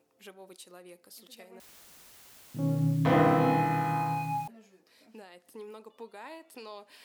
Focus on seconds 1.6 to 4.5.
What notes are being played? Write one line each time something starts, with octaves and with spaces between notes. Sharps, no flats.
B2 D#3 C#4
A#1 G2 E3 C4
G#5